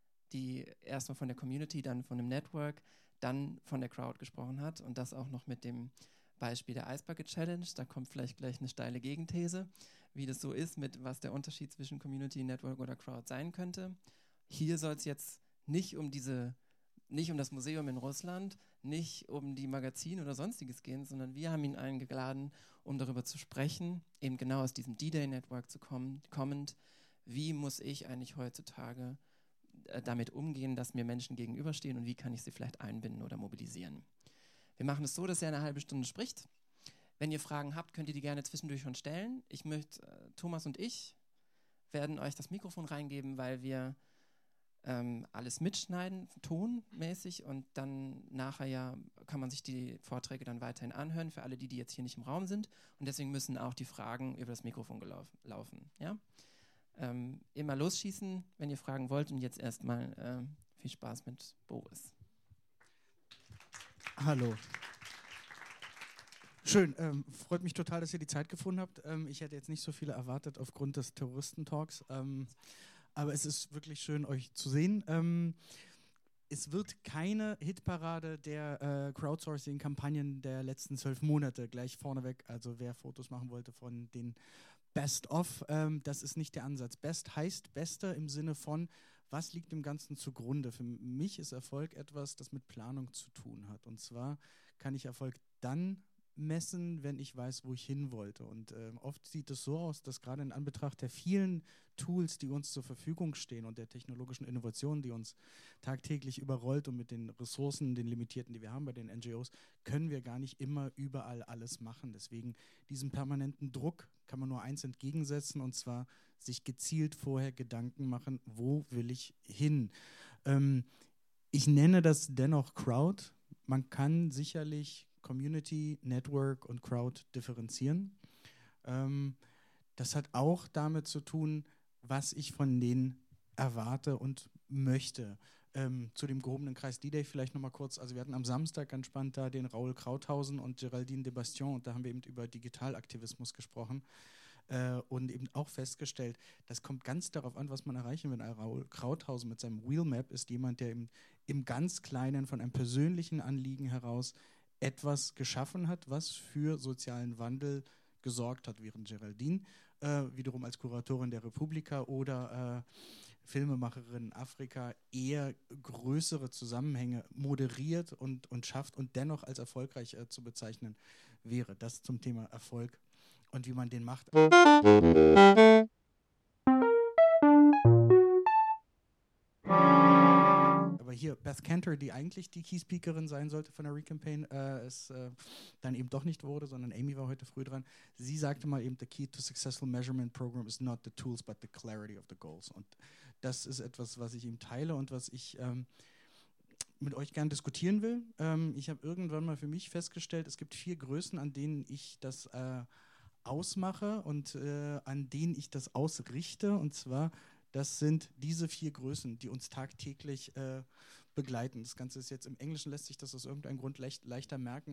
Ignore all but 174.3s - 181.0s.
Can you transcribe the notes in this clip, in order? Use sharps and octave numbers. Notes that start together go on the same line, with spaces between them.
D#3
F4
D4
G#2
E2
D#2
G3
A3
C4
A#4
E5
D4
G#5
A#2
F#4
A5
D3 F3 G3 C#4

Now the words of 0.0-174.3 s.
die erstmal von der Community, dann von dem Network, dann von der Crowd gesprochen hat und das auch noch mit dem Beispiel der Ice Bucket Challenge. Da kommt vielleicht gleich eine steile Gegenthese, wie das so ist, mit was der Unterschied zwischen Community, Network oder Crowd sein könnte. Hier soll es jetzt nicht um diese, nicht um das Museum in Russland, nicht um die Magazine oder sonstiges gehen, sondern wir haben ihn eingeladen, um darüber zu sprechen, eben genau aus diesem D-Day-Network zu kommen, kommend, wie muss ich eigentlich heutzutage äh, damit umgehen, dass mir Menschen gegenüberstehen und wie kann ich sie vielleicht einbinden oder mobilisieren. Wir machen es so, dass er eine halbe Stunde spricht. Wenn ihr Fragen habt, könnt ihr die gerne zwischendurch schon stellen. Ich möchte, äh, Thomas und ich werden euch das Mikrofon reingeben, weil wir ähm, alles mitschneiden, tonmäßig und dann nachher ja kann man sich die Vorträge dann weiterhin anhören für alle die, die jetzt hier nicht im Raum sind und deswegen müssen auch die Fragen über das Mikrofon laufen. Ja? Ähm, immer losschießen, wenn ihr fragen wollt und jetzt erstmal äh, viel Spaß mit Boris. Hallo. Schön, ähm, freut mich total, dass ihr die Zeit gefunden habt. Ähm, ich hätte jetzt nicht so viele erwartet aufgrund des Terroristentalks, ähm, aber es ist wirklich schön, euch zu sehen. Ähm, es wird keine Hitparade der äh, Crowdsourcing-Kampagnen der letzten zwölf Monate gleich vorneweg. Also wer Fotos machen wollte von den Best-of, ähm, das ist nicht der Ansatz. Best heißt Beste im Sinne von, was liegt dem Ganzen zugrunde? Für mich ist Erfolg etwas, das mit Planung zu tun hat. Und zwar kann ich Erfolg dann messen, wenn ich weiß, wo ich hin wollte. Und äh, oft sieht es so aus, dass gerade in Anbetracht der vielen Tools, die uns zur Verfügung stehen und der technologischen Innovation, die uns tagtäglich überrollt und mit den Ressourcen, den limitierten, die wir haben bei den NGOs, können wir gar nicht immer überall alles machen. Deswegen diesem permanenten Druck kann man nur eins entgegensetzen und zwar sich gezielt vorher Gedanken machen, wo will ich hin. Ähm, ich nenne das dennoch Crowd. Man kann sicherlich Community, Network und Crowd differenzieren. Ähm, das hat auch damit zu tun, was ich von denen erwarte und möchte. Ähm, zu dem gehobenen Kreis D-Day vielleicht nochmal kurz. Also wir hatten am Samstag ganz spannend da den Raoul Krauthausen und Geraldine de Bastion und da haben wir eben über Digitalaktivismus gesprochen äh, und eben auch festgestellt, das kommt ganz darauf an, was man erreichen will. Raoul Krauthausen mit seinem Wheelmap ist jemand, der im, im ganz Kleinen von einem persönlichen Anliegen heraus etwas geschaffen hat, was für sozialen Wandel gesorgt hat, während Geraldine äh, wiederum als Kuratorin der Republika oder äh, Filmemacherin Afrika eher größere Zusammenhänge moderiert und, und schafft und dennoch als erfolgreich äh, zu bezeichnen wäre. Das zum Thema Erfolg und wie man den macht.